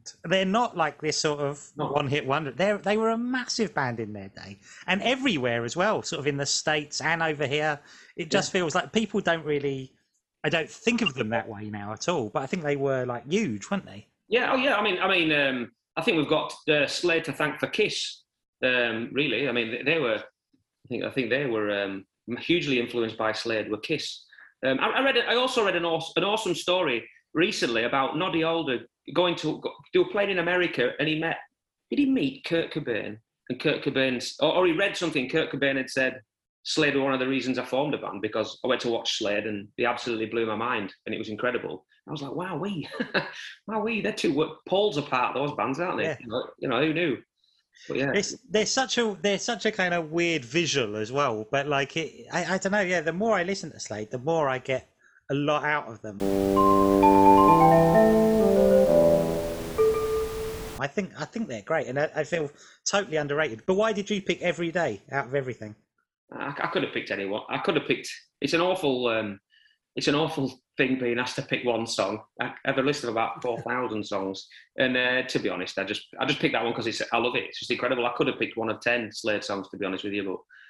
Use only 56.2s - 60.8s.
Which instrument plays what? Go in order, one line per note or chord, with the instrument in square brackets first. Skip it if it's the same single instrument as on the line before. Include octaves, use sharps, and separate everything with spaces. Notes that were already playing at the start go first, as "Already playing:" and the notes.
Already playing: [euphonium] G2
[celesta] C6
A5
A5
A5
C6
[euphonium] E3 [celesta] A5
[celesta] G5
E5
E5
[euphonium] A3 [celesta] E5
[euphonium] G3 [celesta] A4
[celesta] C5
C5
[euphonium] E2 [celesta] D5
[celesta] A4
A4